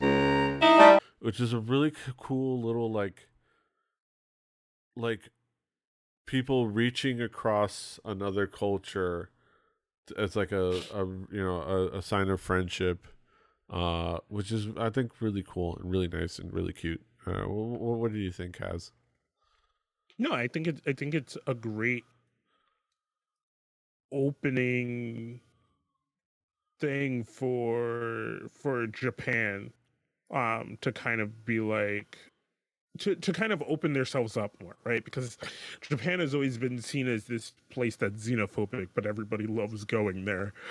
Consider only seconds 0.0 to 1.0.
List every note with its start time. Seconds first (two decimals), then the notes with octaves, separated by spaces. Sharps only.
0.02 C#2 A#5
0.62 D#4 E4 D#5
0.78 G3 A3